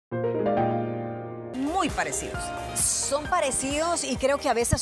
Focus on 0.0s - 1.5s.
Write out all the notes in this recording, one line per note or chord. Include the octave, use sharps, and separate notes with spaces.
A#2 C5
A#4
G#3 D#4 A#4
D5 F5
A#2 D#5 G5
F5